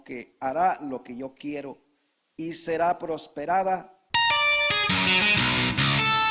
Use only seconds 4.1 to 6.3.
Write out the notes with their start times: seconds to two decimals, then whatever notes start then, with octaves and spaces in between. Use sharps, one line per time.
4.15 A#5
4.31 D5
4.71 G#4
4.90 F#2
5.06 F#3
5.22 G#3
5.37 B1
5.78 C#2
5.99 A4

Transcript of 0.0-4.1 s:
que hará lo que yo quiero y será prosperada